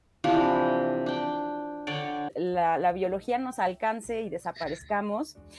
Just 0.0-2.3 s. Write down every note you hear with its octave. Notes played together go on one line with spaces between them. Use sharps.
C3 E3 F3 D4
D4 G5
D3 C#5 D5 G5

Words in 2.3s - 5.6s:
biología nos alcance y desaparezcamos,